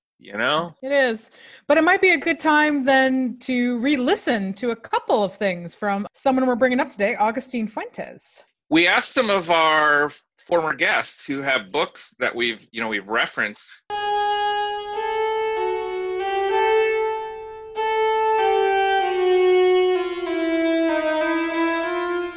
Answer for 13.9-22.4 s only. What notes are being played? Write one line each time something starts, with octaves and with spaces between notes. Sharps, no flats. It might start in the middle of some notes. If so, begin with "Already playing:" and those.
Already playing: G#4
A4
F#4
G4
A4
A4
G4
F#4
F4
E4
D#4
E4
E4
F4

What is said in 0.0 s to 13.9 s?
you know? It is. But it might be a good time then to re listen to a couple of things from someone we're bringing up today, Agustin Fuentes. We asked some of our former guests who have books that we've, you know, we've referenced